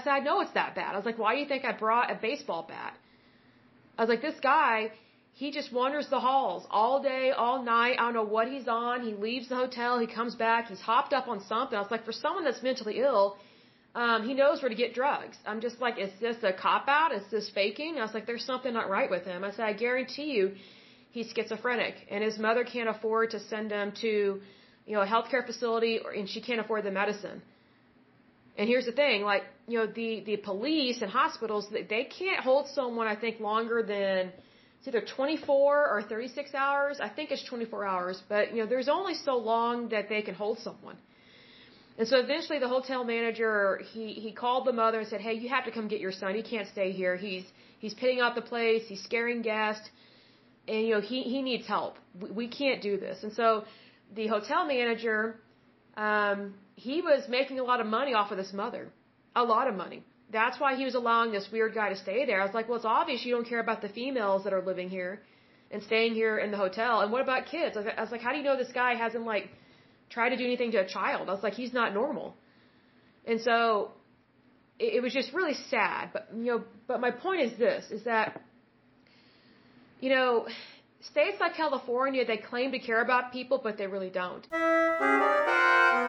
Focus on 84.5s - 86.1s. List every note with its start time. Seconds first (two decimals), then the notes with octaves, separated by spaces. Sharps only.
84.52 E4 E5
85.00 C#4 G4 G#4
85.20 D#4 D5
85.47 F4 A#4 C5 F#5 G5
85.92 B3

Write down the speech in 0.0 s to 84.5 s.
I said, I know it's that bad. I was like, why do you think I brought a baseball bat? I was like, this guy, he just wanders the halls all day, all night. I don't know what he's on. He leaves the hotel. He comes back. He's hopped up on something. I was like, for someone that's mentally ill, um, he knows where to get drugs. I'm just like, is this a cop out? Is this faking? I was like, there's something not right with him. I said, I guarantee you, he's schizophrenic, and his mother can't afford to send him to, you know, a healthcare facility, or, and she can't afford the medicine. And here's the thing, like, you know, the the police and hospitals, they, they can't hold someone, I think, longer than it's either 24 or 36 hours. I think it's 24 hours, but you know, there's only so long that they can hold someone. And so eventually the hotel manager, he, he called the mother and said, Hey, you have to come get your son. He can't stay here. He's, he's pitting out the place. He's scaring guests. And, you know, he, he needs help. We, we can't do this. And so the hotel manager, um, he was making a lot of money off of this mother. A lot of money that's why he was allowing this weird guy to stay there. I was like, well, it's obvious you don't care about the females that are living here and staying here in the hotel. And what about kids? I was like, how do you know this guy hasn't like tried to do anything to a child? I was like, he's not normal. And so it, it was just really sad. But you know, but my point is this: is that you know, states like California they claim to care about people, but they really don't.